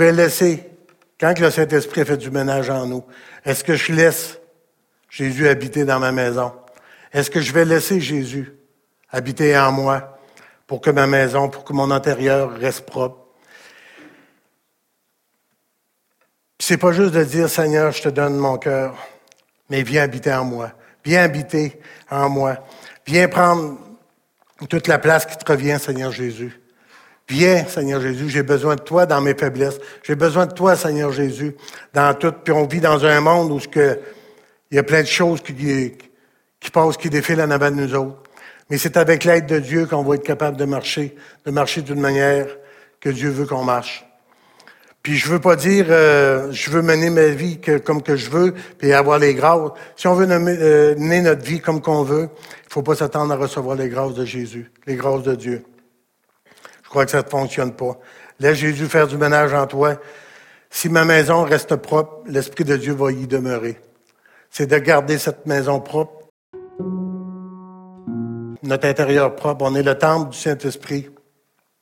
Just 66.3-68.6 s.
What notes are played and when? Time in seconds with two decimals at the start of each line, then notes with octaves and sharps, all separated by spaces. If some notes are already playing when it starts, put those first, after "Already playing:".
66.53 F#4
66.79 F#3
68.07 A#2